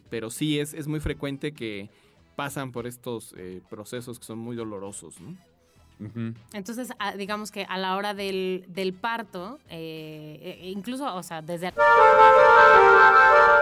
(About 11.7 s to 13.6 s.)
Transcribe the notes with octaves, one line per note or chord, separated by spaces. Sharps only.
A#4 D5
A4 C5
A4 C5
A#4 D5
A4 C5
G4 A#4
A4 C5
A4 C5
A#4 D5